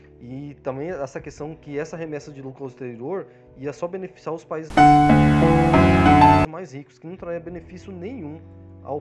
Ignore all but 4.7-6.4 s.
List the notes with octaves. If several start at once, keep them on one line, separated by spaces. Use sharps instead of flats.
D3 F#5
D2
E3
F#2
D3 F#5
A5